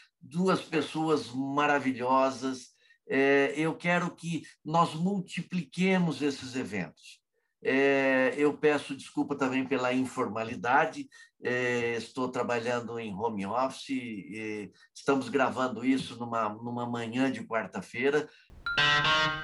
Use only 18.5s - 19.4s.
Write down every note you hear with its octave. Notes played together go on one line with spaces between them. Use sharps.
F6
D3 G6
D#3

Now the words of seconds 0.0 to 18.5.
duas pessoas maravilhosas. É, eu quero que nós multipliquemos esses eventos. É, eu peço desculpa também pela informalidade. É, estou trabalhando em home office, estamos gravando isso numa, numa manhã de quarta-feira.